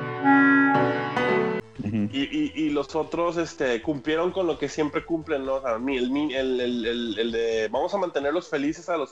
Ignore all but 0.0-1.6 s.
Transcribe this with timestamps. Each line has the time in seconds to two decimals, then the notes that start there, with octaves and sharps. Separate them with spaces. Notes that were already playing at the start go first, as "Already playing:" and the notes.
Already playing: B2 D3
0.21 C#4
0.74 B2 D3
1.16 B3
1.28 F#3 A3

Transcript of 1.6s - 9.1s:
y, y- y los otros este, cumplieron con lo que siempre cumplen, ¿no? O sea, el, mi- el, el- el- el de vamos a mantenerlos felices a los